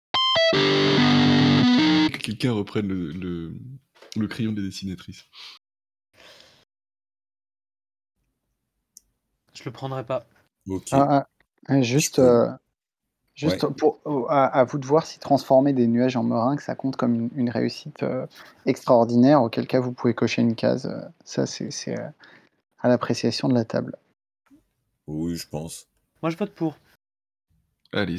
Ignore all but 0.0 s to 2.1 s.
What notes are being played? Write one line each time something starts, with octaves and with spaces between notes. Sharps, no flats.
C6
E5
D3 G4
D3 B3
B3
F3 D#4